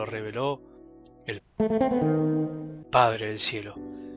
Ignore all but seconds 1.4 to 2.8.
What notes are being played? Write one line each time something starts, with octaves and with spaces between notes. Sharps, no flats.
A3
A3
C4
B3
D#3